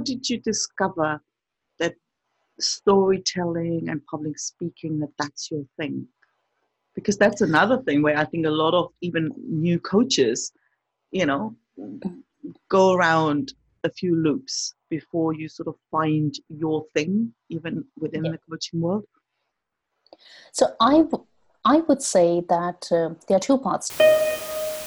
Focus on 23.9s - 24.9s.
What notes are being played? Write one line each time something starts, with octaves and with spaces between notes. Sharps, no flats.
D#5